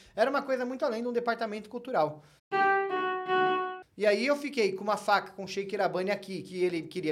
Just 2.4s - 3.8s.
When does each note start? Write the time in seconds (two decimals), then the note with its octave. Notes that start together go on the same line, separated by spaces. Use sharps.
2.52 G4
2.90 F#4
3.27 F#4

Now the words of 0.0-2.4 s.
Era uma coisa muito além de um departamento cultural.